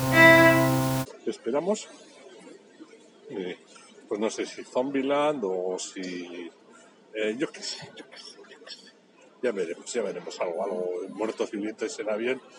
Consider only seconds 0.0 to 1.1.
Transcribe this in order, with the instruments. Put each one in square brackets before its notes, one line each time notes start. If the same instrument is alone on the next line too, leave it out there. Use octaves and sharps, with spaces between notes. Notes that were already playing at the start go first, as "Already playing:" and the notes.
Already playing: [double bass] C3
[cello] E4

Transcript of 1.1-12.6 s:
esperamos. pues no sé si Zombieland o si... Eh, yo qué sé, yo qué sé. Ya veremos, ya veremos algo, algo muertos vivientes en avión,